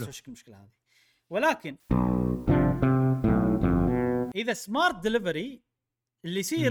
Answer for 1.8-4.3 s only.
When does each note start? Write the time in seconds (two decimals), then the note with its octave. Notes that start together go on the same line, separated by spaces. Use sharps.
1.91 B1
2.48 G1 C3 F3 D4
2.82 C3
3.24 B1 A2
3.61 G1 F2
3.87 B2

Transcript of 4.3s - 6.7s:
إذا smart delivery اللي يصير